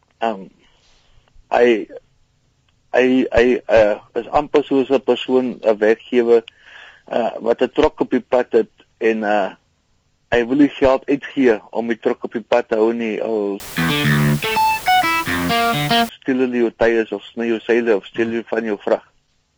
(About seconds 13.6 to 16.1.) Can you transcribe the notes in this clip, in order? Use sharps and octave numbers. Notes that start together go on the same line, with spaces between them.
E2
D3
D2
A3
A5
F#5
E4
F2
A#3
D3
A#3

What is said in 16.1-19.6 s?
steel hulle jou tyres of sny jou seile of steel jy van jou vrag